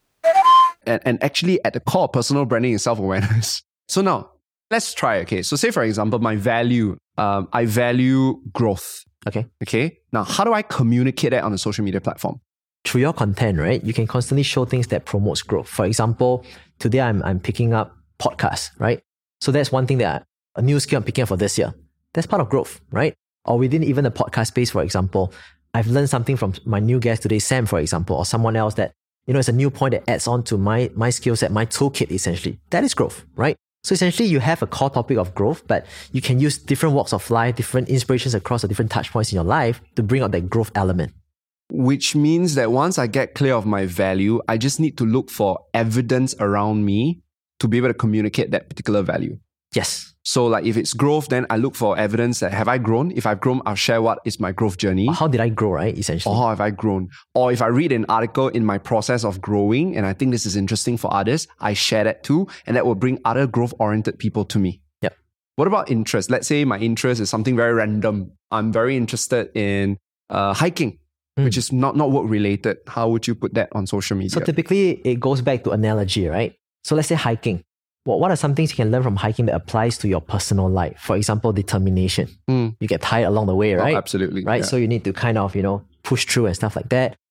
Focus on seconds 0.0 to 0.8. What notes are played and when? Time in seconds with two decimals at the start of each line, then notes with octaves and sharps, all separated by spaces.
0.25 E5
0.34 G5
0.44 C6